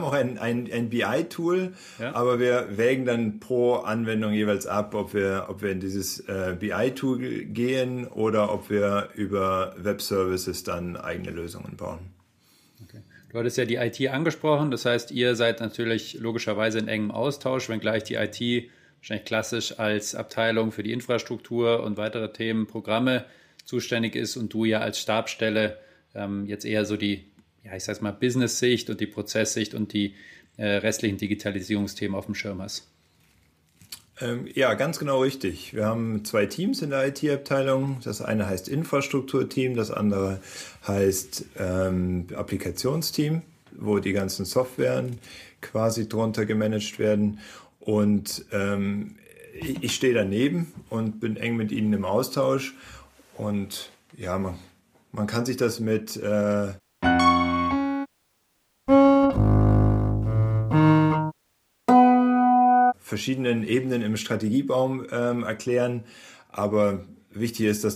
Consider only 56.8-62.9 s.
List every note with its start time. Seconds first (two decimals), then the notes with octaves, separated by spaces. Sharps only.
57.03 F2 F#5 F#6
57.19 C#6
57.71 C#4
58.89 C#4
59.34 G#1
60.24 A2
60.71 D#3
61.88 B3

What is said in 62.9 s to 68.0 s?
verschiedenen Ebenen im Strategiebaum ähm, erklären, aber wichtig ist, dass